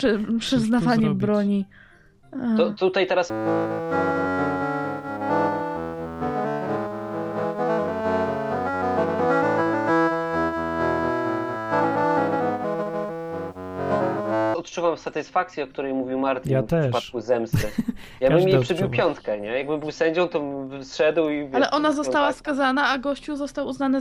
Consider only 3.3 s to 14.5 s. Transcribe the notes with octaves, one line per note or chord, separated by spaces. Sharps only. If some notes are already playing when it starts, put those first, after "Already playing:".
Already playing: A2
E3
E3
F#2 C#4
F#2
D3
D3
G#2
G#2
C#4
E3 D4
E3
E2
E2
D3 B3
G#3
D3 A3
F#3
A2 G#3
A2
E3
E3
E3 B3
A3
F#2 G#3
A3
F#2
C#3
F#2 B3
C#4
F#2
B3
E3 A3
A3
E3 B3
C#4
A2 D4
E4
A2
D4
E3 E4
E3
E2
E2
B2
B2
A2
A2
E3 D4
C#4
E3 D4
G#2 C#4
C#4
G#2 B3
E3 G#3
G#3
E3
G#3
E3
F#2
F#2
C#3
G#3
A2 F#3
G#3
A2
A3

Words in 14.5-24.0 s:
odczuwam satysfakcję, o której mówił Martin Ja w też. przypadku zemsty. Ja bym jej przybił odczuwa. piątkę, nie? Jakbym był sędzią, to bym zszedł i... wiesz, Ale ona no została tak. skazana, a gościu został uznany